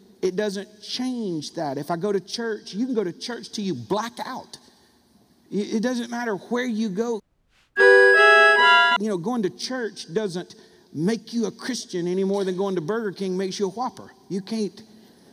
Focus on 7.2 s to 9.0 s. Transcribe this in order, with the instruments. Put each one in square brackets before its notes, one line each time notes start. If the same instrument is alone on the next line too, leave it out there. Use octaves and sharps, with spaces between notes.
[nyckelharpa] G4 B4 [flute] G#6
[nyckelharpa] G#4 E5
F5 B5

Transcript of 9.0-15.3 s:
You know, going to church doesn't make you a Christian any more than going to Burger King makes you a Whopper. You can't,